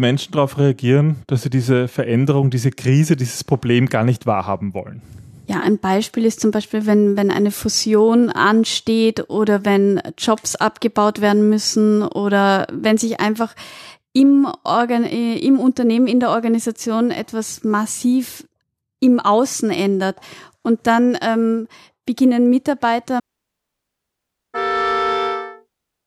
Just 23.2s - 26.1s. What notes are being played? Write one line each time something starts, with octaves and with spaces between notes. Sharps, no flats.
A#3 G4 A4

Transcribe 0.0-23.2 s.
Menschen darauf reagieren, dass sie diese Veränderung, diese Krise, dieses Problem gar nicht wahrhaben wollen. Ja, ein Beispiel ist zum Beispiel, wenn, wenn eine Fusion ansteht oder wenn Jobs abgebaut werden müssen oder wenn sich einfach im, Organ im Unternehmen, in der Organisation etwas massiv im Außen ändert. Und dann ähm, beginnen Mitarbeiter,